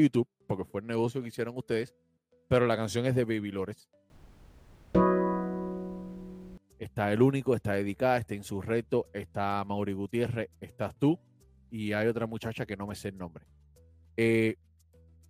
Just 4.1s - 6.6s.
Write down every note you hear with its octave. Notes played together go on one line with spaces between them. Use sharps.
F#3 E4 B4 C#5 D#5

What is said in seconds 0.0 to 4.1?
YouTube, porque fue el negocio que hicieron ustedes, pero la canción es de Baby Lores.